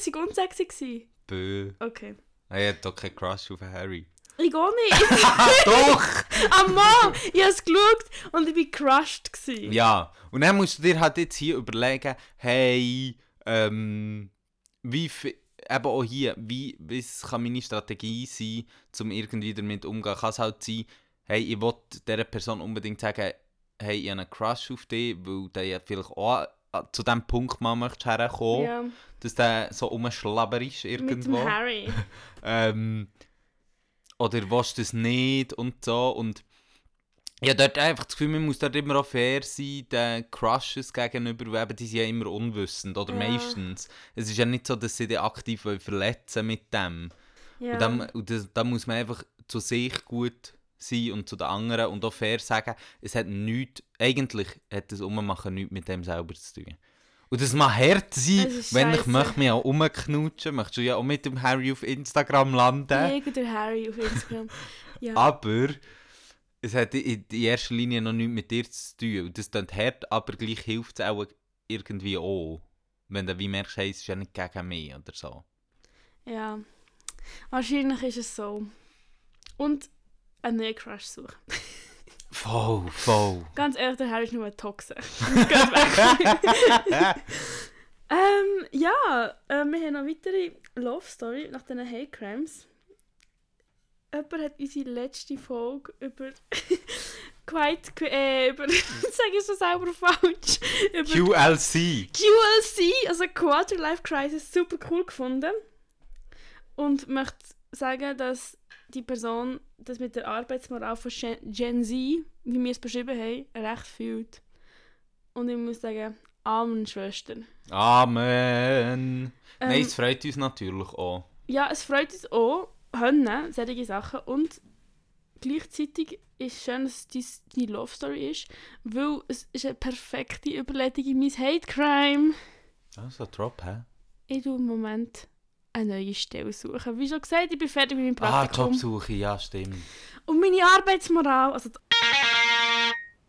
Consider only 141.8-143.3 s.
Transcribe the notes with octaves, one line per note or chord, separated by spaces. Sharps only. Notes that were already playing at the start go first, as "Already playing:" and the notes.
A#4
A#3
C#4
A#3
A#3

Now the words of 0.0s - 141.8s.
sie unsexy war. Bö. Okay. Er hat doch keinen Crush auf Harry. Ich gehe nicht. Doch! Ah Mann, ich habe es geschaut und ich war crushed. Gewesen. Ja, und dann musst du dir halt jetzt hier überlegen, hey, ähm, wie fi- eben auch hier, wie, was kann meine Strategie sein, um irgendwie damit umzugehen? Kann es halt sein, hey, ich will dieser Person unbedingt sagen, hey, ich habe einen Crush auf dich, weil der ja vielleicht auch an- zu dem Punkt mal möchte herkommen, Ja, dass der so umschlabber ist mit irgendwo. dem Harry. Ähm, oder willst du das nicht und so. Und ja, dort einfach das Gefühl, man muss dort immer auch fair sein, den Crushes gegenüber, weil eben die sind ja immer unwissend, oder Ja. meistens. Es ist ja nicht so, dass sie dich aktiv verletzen mit dem. Ja. Und, dann, und das, da muss man einfach zu sich gut sein und zu den anderen und auch fair sagen, es hat nichts, eigentlich hat das Ummachen nichts mit dem selber zu tun. Und das mag hart sein, wenn ich möchte mich auch umknutschen, möchtest du ja auch mit dem Harry auf Instagram landen. Irgendein Harry auf Instagram. Ja. Aber es hat in erster Linie noch nichts mit dir zu tun. Und das klingt hart, aber gleich hilft es auch irgendwie auch. Wenn du wie merkst, hey, es ist ja nicht gegen mich oder so. ja. Wahrscheinlich ist es so. Und einen neuen Crush suchen. Voll, voll. Ganz ehrlich, der Harry ist nur ein Toxe. Geht weg. ähm, ja, äh, wir haben noch weitere Love Story nach diesen Hate Crimes. Jemand hat unsere letzte Folge über Quite, äh, über, sage ich so selber falsch, über QLC. QLC, also Quarter Life Crisis, super cool gefunden. und möchte sagen, dass die Person das mit der Arbeitsmoral von Gen, Gen Z, wie wir es beschrieben haben, recht fühlt. Und ich muss sagen, Amen, Schwester. Amen. Ähm, Nein, es freut uns natürlich auch. Ja, es freut uns auch, hören, solche Sachen. Und gleichzeitig ist es schön, dass es deine Love Story ist, weil es ist eine perfekte Überleitung in mein Hate Crime. Also, Drop, hä? Ich tue im Moment eine neue Stelle suchen. Wie schon gesagt, ich bin fertig mit meinem Ah, Praktikum. Jobsuche, ja, stimmt. Und meine Arbeitsmoral, also die